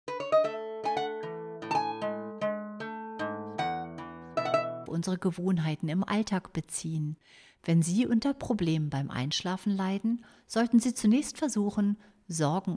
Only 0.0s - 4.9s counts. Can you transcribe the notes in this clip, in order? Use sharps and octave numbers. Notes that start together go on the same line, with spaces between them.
B4
C#5
D#5
A3 E5
A3 G#5
F#5
E3
A2
A5
G#5
G#3
G#3
A3
G#2
E2 F#5
E3
B2 E5
F#5
E5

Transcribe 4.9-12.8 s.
unsere Gewohnheiten im Alltag beziehen. Wenn Sie unter Problemen beim Einschlafen leiden, sollten Sie zunächst versuchen, Sorgen